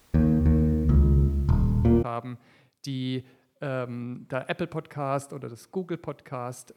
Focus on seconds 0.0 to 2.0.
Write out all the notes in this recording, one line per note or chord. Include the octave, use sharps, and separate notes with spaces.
D#2
D#2
C#2
D#1
A#2